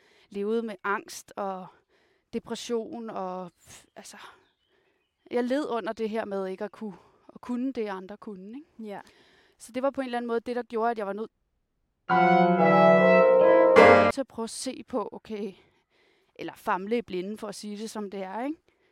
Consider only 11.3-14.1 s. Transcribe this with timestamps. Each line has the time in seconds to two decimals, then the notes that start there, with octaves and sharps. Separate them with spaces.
12.10 F3 F#3 F#5 B5 F6
12.57 D3 E3 E5
13.01 B1 A#4 C5
13.41 E4 D#5
13.76 G2 A#3 D#4 G#4